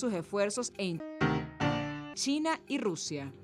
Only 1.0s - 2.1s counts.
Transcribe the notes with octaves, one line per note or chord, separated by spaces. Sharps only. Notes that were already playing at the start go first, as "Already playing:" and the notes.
Already playing: D#4
D2 C3 D#3
A#1 A#2 D3 D4